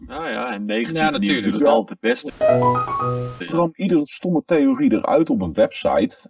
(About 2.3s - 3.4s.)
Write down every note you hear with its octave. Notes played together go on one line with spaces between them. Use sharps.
D#5
B2 E5
B5
D#6
C#6
B2 D#6